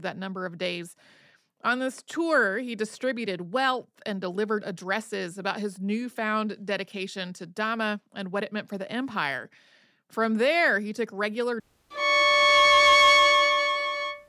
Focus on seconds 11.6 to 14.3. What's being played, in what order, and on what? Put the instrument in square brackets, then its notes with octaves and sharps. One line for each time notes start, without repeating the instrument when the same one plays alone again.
[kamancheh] D5 C#6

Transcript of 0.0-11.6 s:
that number of days. On this tour, he distributed wealth and delivered addresses about his newfound dedication to Dhamma and what it meant for the empire. From there, he took regular